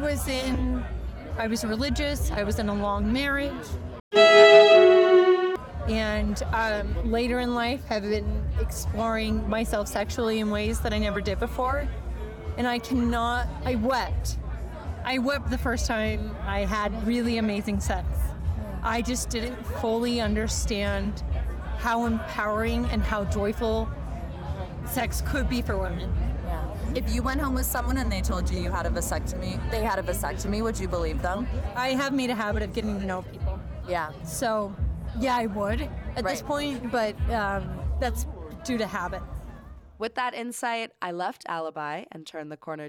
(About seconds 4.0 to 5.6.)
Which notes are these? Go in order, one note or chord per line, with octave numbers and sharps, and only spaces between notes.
G#4 E5
F#4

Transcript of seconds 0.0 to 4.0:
was in, I was religious, I was in a long marriage,